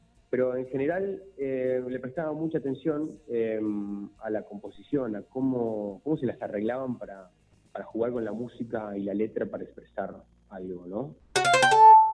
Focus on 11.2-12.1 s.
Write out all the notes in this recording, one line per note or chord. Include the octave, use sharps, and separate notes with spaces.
F#4
F5
C5
G5
A4